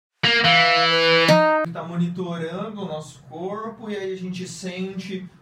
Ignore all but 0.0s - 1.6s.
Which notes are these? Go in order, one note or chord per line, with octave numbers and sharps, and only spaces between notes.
A#3
E3 F5
B4
D#4 A#5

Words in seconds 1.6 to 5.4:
que está monitorando o nosso corpo e aí a gente sente